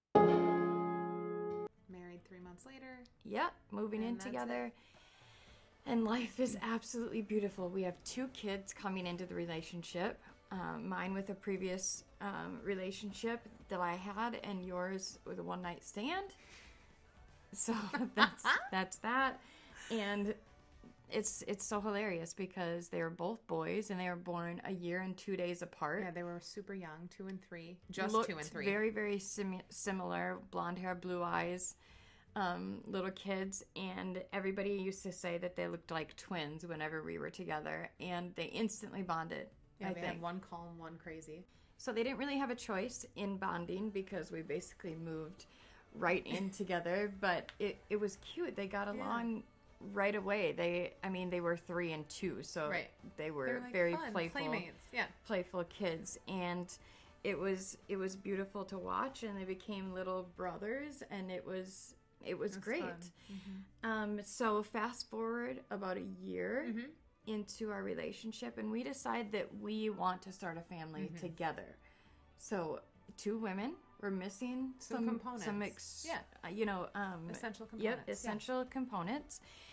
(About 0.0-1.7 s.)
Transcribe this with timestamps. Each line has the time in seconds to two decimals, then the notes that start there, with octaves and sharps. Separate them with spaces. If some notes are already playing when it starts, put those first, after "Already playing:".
0.15 F3 G#3 C#4 G#4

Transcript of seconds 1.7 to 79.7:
Married three months later. yep, moving in that's together. And life is absolutely beautiful. We have two kids coming into the relationship. Um, mine with a previous um, relationship that I had, and yours with a one night stand. So that's that's that, and it's it's so hilarious because they were both boys and they were born a year and two days apart. Yeah, they were super young, two and three. Just Looked two and three. Very very sim- similar, blonde hair, blue eyes, um, little kids, and everybody used to say that they looked like twins whenever we were together, and they instantly bonded. yeah, I we think had one calm, one crazy. so they didn't really have a choice in bonding because we basically moved right in together, but it, it was cute. They got along right away. They I mean they were 3 and 2, so Right. they were They were like very fun, playful playmates. Yeah. playful kids and it was it was beautiful to watch and they became little brothers and it was it was great. fun. Um, so fast forward about a year Mm-hmm. into our relationship, and we decide that we want to start a family Mm-hmm. together. So two women. We're missing some components. Some ex, Yeah. uh, you know, um, Essential Yep, components, yeah. essential components.